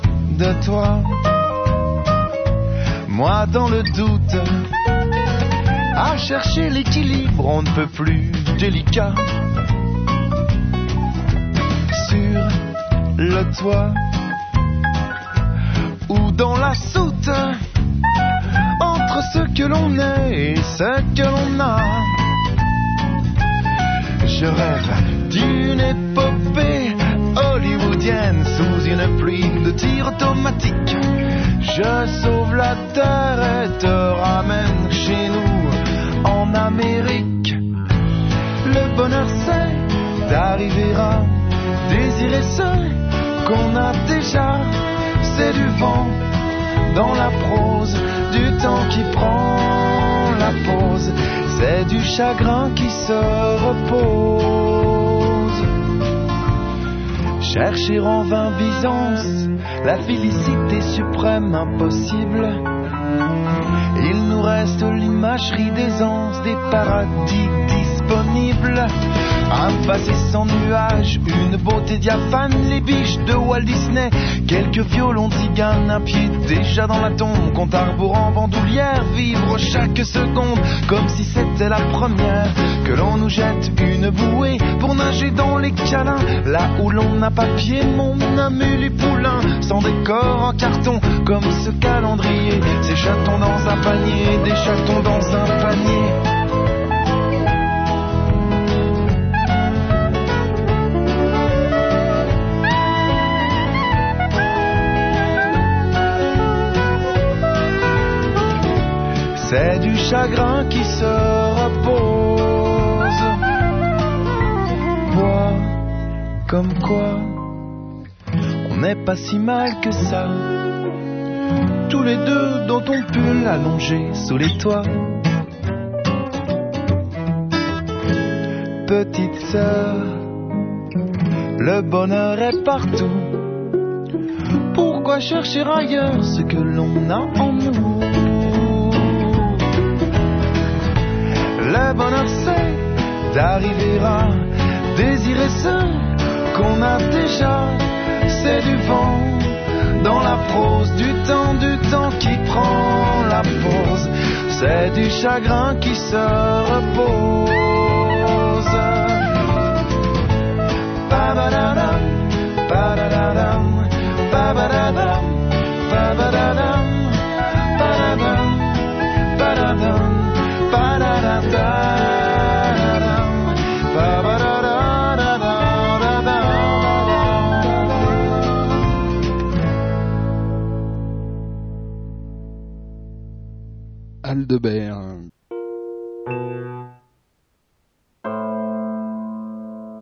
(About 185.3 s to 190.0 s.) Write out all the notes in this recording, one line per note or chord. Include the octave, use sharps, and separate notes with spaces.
F4 A#4
B2 E7
A2 C5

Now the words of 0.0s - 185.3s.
de toi, moi dans le doute, à chercher l'équilibre, on ne peut plus délicat. Ou dans la soute entre ce que l'on est et ce que l'on a. Je rêve d'une épopée hollywoodienne sous une pluie de tirs automatiques. Je sauve la terre et te ramène chez nous en Amérique. Le bonheur c'est d'arriver à désirer seul qu'on a déjà, c'est du vent dans la prose, du temps qui prend la pause, c'est du chagrin qui se repose. Chercher en vain Byzance, la félicité suprême impossible. Il nous reste l'imagerie des anses, des paradis Un passé sans nuages, une beauté diaphane, les biches de Walt Disney, quelques violons tziganes, un pied déjà dans la tombe, compte arborant bandoulière, vivre chaque seconde. Comme si c'était la première, que l'on nous jette une bouée pour nager dans les câlins, là où l'on n'a pas pied, mon ami les poulains, sans décor en carton, comme ce calendrier, ces chatons dans un panier, des chatons dans un panier. Du chagrin qui se repose. Bois comme quoi, on n'est pas si mal que ça. Tous les deux dans ton pull allongé sous les toits. Petite sœur, le bonheur est partout. Pourquoi chercher ailleurs ce que l'on a en nous? Bonheur c'est d'arriver à Désirer ce qu'on a déjà, c'est du vent dans la prose, du temps, du temps qui prend la pause. C'est du chagrin qui se repose. Aldebert.